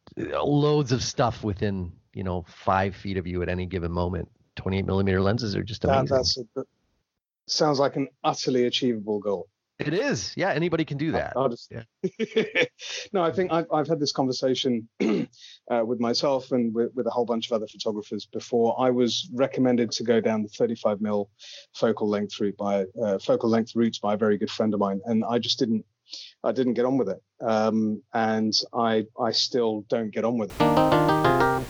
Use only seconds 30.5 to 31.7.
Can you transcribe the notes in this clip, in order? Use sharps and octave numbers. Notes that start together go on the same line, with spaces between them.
D#3 A#3 D4
C4 D#4
D#3 D4 F4
D#4 G4
C3 F4 G#4
G4 A#4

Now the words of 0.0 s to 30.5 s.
loads of stuff within you know five feet of you at any given moment 28 millimeter lenses are just amazing. That, that's a, sounds like an utterly achievable goal. It is. Yeah, anybody can do that. Just, yeah. no, I think I've, I've had this conversation uh, with myself and with, with, a whole bunch of other photographers before. I was recommended to go down the 35 mil focal length route by uh, focal length routes by a very good friend of mine, and I just didn't. I didn't get on with it, um, and I I still don't get on with